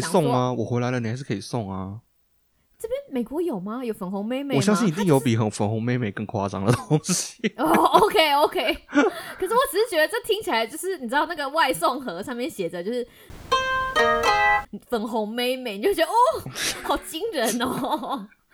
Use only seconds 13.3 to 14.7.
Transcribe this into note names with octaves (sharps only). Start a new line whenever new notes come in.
C5
A#3 D#5
G#4 C5 E5